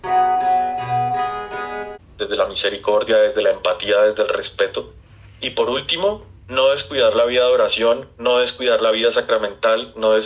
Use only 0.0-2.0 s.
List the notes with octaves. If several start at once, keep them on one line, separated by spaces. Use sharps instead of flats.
F#3 B3 E4 G#4
F#3 B3 G#4
B2 B3 G#4
G#3 B3 G#4
G#3 B3 G#4